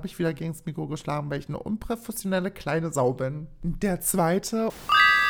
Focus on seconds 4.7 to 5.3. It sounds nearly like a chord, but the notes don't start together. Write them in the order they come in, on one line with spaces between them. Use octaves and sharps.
D6 D#6 G6 G#6 B6